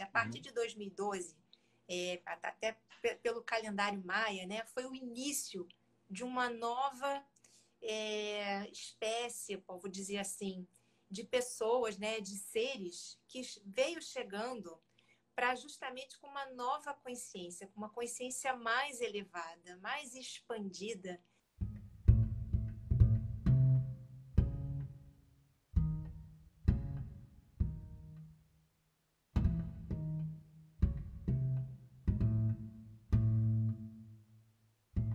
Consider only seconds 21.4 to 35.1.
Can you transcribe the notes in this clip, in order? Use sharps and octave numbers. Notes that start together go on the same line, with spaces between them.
G#2
A2
A2
C3
A2
C3
C#3
D#3
C#3
D#3
D#3
E3
D#3
C#3
C3
G#2
A2
A2
A2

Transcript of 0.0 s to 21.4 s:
A partir uhum. de 2012, é, até pelo calendário maia, né, foi o início de uma nova é, espécie, vou dizer assim, de pessoas, né, de seres que veio chegando para justamente com uma nova consciência, com uma consciência mais elevada, mais expandida